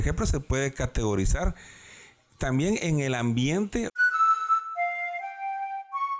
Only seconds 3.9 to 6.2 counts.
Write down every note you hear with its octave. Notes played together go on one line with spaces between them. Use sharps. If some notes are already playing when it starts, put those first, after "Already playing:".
F#6
E6
F5
G5
C#6